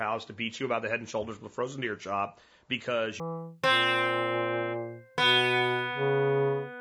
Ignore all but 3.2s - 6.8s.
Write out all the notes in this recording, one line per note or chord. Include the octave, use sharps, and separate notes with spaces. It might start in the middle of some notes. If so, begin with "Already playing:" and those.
Already playing: E3
A#2 C4
B2 B3
C#3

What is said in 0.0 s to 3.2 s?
house to beat you about the head and shoulders with a frozen deer chop because